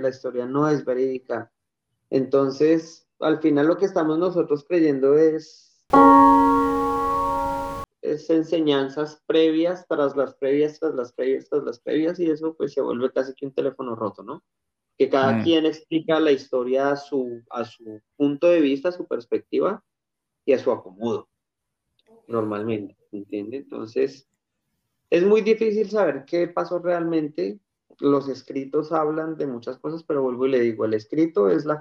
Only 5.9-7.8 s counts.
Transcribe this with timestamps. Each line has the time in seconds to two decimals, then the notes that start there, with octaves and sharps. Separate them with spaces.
5.93 C#4 A#4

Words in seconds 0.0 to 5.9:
la historia no es verídica. Entonces, al final lo que estamos nosotros creyendo es